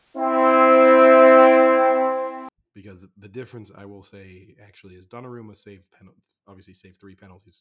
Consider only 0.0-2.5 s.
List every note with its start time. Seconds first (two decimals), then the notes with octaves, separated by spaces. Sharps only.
0.17 C4 E4